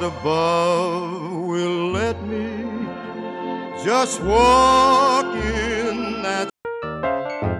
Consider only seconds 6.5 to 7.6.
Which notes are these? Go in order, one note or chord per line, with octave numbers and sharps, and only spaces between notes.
A#4
D#2 D5 E6
C#3 C5 E5 F5
D4 C#7
F2 G#2 F3